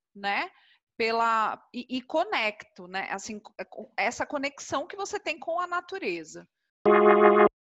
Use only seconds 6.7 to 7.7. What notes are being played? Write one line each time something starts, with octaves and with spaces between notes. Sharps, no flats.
G#3 F4 F#4 G#4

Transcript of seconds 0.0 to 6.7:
né? Pela e, e, conecto, né? Assim, essa conexão que você tem com a natureza,